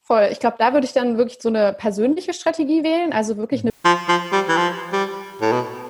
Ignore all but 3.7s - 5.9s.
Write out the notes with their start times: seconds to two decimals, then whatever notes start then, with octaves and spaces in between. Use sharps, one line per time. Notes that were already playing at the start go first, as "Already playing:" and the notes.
3.85 F3
4.08 F3
4.32 G3
4.49 E3
4.57 F3
4.92 G3
5.41 A2
5.52 B2